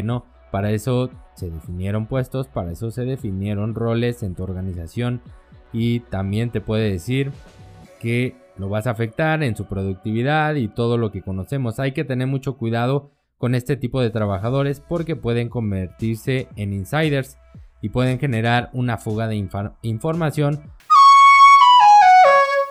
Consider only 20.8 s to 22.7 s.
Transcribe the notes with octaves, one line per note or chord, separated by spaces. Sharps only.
D#6
C#6
C#6
B5
G#5
F#5
C#5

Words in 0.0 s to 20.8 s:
no. Para eso se definieron puestos, para eso se definieron roles en tu organización y también te puede decir que lo vas a afectar en su productividad y todo lo que conocemos. Hay que tener mucho cuidado con este tipo de trabajadores porque pueden convertirse en insiders y pueden generar una fuga de información